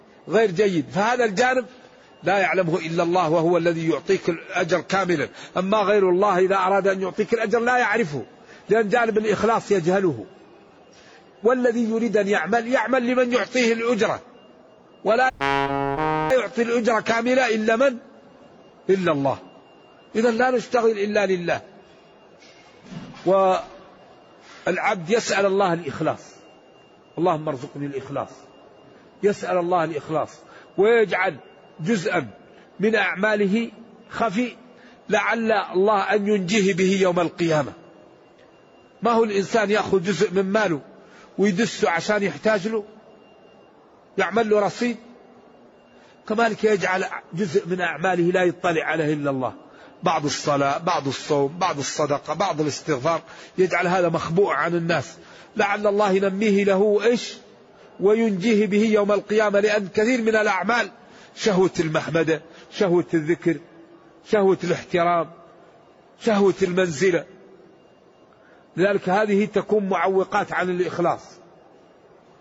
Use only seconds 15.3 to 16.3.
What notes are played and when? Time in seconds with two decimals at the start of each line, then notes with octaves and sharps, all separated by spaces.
15.41 C#3
15.68 C#3
15.97 D#3